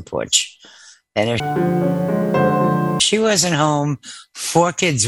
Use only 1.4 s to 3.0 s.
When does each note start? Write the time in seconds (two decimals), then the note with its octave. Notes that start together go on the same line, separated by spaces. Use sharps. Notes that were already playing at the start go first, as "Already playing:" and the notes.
Already playing: D3 F#5
1.56 F3
1.81 C#4
2.08 G#3
2.34 D3 C5
2.61 F3